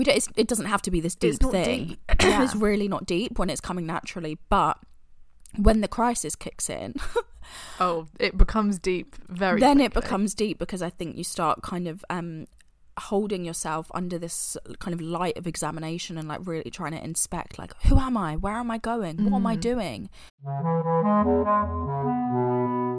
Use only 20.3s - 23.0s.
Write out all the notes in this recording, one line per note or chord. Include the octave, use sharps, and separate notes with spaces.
C#3
E3
E3
G#3
E2
G#3
E2
C#3
B3
B2
B3
B2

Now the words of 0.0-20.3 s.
don't, it's, it doesn't have to be this deep It's thing. deep. Yeah. it's really not deep when it's coming naturally. But when the crisis kicks in, Oh, it becomes deep very then it becomes deep because I think you start kind of um, holding yourself under this kind of light of examination and like really trying to inspect like who am I? Where am I going? What am I doing?